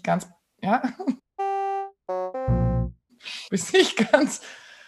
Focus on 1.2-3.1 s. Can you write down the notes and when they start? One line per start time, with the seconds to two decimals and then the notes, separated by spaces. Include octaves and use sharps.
1.39 G4
2.09 F#3
2.34 C4
2.48 B1 A#2 F3